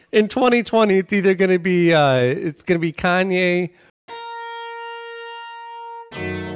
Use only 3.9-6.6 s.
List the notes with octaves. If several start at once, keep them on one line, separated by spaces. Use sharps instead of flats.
A#4
F#2 D#3 F#3 A3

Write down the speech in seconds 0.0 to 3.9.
In 2020, it's either going to be uh, it's going to be Kanye